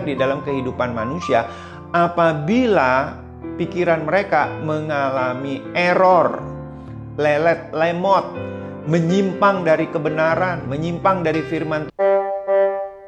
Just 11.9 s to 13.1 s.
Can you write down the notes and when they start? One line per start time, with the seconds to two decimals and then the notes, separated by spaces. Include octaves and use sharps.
11.99 G3
12.47 G3